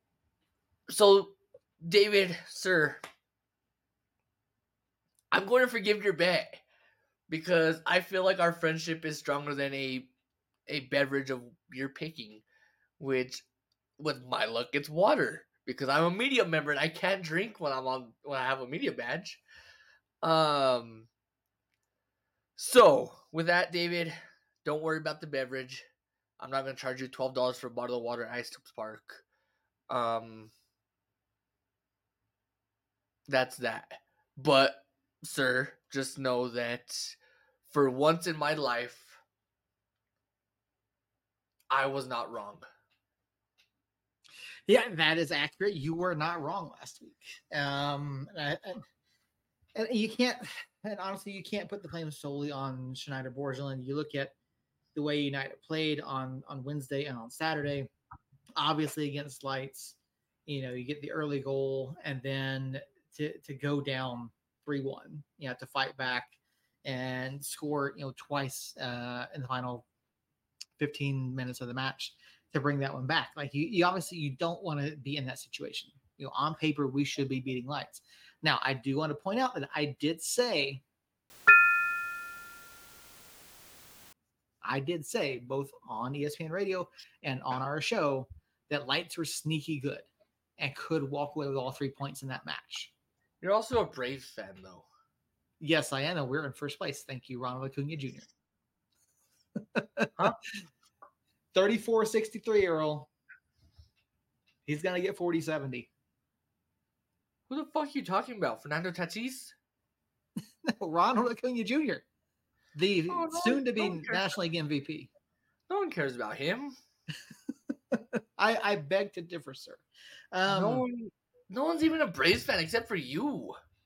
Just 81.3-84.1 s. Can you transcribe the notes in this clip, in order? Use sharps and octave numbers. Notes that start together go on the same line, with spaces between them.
F6 A6 D#7